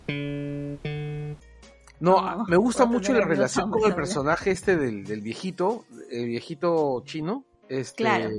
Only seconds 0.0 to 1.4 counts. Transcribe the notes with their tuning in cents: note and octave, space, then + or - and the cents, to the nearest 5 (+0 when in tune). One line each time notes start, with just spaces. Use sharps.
D3 -40
D3 +20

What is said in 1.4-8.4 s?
No, No, me gusta mucho la relación con el personaje este del, del viejito, el viejito chino, este, claro.